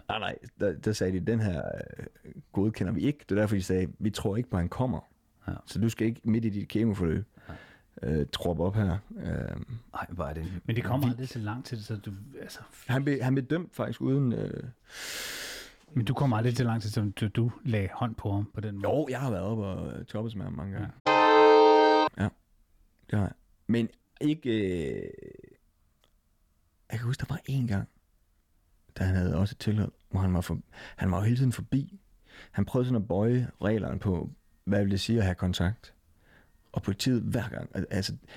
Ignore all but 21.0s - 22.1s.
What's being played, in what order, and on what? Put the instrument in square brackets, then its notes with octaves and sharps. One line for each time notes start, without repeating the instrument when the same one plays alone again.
[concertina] D#4 C5 G5 [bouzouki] G#4 A4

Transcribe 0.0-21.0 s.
Nej, nej, der, der sagde de, den her øh, godkender vi ikke. Det er derfor, de sagde, vi tror ikke på, at han kommer. Ja. Så du skal ikke midt i dit kemoforløb øh, troppe op her. Øh, Nej, hvor er det Men det kommer aldrig så langt til det, så du... Altså, han, blev, han blev dømt faktisk uden... Øh, men du kommer aldrig til langt til, som du, du lagde hånd på ham på den måde? Jo, jeg har været oppe og toppet med ham mange gange.